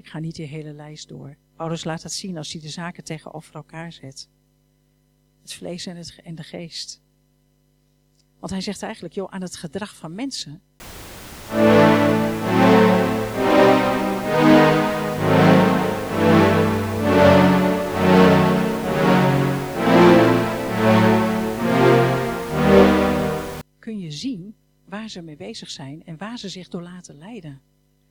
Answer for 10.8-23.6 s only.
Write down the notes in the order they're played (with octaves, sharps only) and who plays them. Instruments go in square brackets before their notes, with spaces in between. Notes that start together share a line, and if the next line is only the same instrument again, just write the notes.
[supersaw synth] A2 E3 A3 D4
A2 F#3 A3 C4
B2 G3 C4 D#4
D#3 G#3 B3 D#4
G#2 D#3 F#3 A3 C4
G2 E3 A3
F#2 C#3 F#3 A3 D4
F#2 D#3 F#3 A3
D#2 C#3 F#3
A#2 F3 A3 C4 E4
A2 F#3 A3
C3 F3 A#3
D#2 D#3 G3 B3